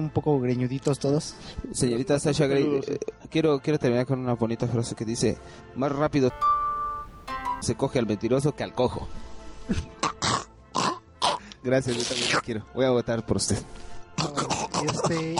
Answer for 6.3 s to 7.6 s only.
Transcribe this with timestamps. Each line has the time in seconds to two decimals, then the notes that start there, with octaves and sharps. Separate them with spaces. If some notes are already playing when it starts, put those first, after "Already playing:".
Already playing: D4 A4
6.41 D6
7.28 C4 G4 C6
7.45 B5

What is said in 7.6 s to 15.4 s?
se coge al mentiroso que al cojo. Gracias, yo también la quiero. Voy a votar por usted. Este,